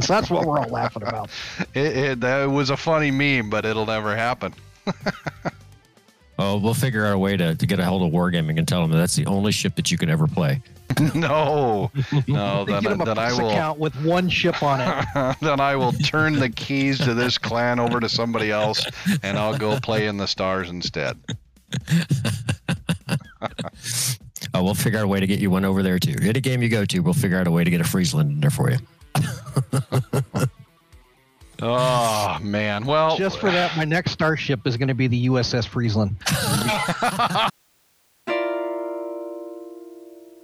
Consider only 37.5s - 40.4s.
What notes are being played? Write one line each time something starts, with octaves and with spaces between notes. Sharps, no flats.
E4 F4 A#4 D5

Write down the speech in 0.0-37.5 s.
So that's what we're all laughing about. It, it, that was a funny meme, but it'll never happen. Oh, we'll figure out a way to, to get a hold of Wargaming and tell them that that's the only ship that you can ever play. no, no. They Then, get him a then I will. account with one ship on it. then I will turn the keys to this clan over to somebody else, and I'll go play in the stars instead. Oh, we'll figure out a way to get you one over there too. Any game you go to, we'll figure out a way to get a Friesland in there for you. Oh man. Well, Just for that, my next starship is going to be the USS Friesland.